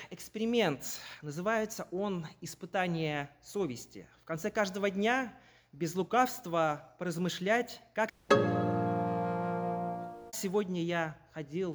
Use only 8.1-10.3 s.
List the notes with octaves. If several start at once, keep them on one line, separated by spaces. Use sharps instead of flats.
G2 A#2 F3 A#3 G#4 C5 C#5